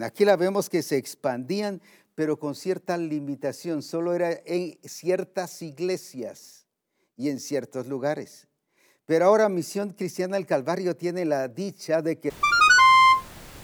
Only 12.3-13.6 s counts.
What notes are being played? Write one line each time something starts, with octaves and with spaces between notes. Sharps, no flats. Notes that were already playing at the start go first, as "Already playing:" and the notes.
D6
F6
D#6
F#6
C6